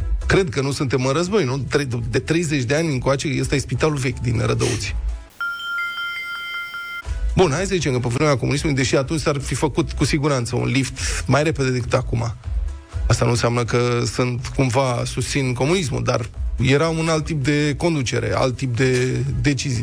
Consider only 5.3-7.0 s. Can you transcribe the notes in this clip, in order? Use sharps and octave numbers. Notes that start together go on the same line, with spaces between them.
F6
G7
C7
F6
C7
F6
F6
F6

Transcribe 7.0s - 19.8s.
Bun, hai să zicem că pe vremea comunismului, deși atunci s-ar fi făcut cu siguranță un lift mai repede decât acum. Asta nu înseamnă că sunt cumva susțin comunismul, dar era un alt tip de conducere, alt tip de decizii.